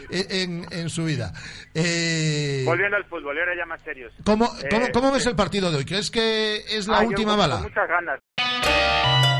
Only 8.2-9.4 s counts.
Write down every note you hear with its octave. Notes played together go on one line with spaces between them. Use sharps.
B3
C#2 D#3 D4 D#4 D#5 F5
C3 B5
F5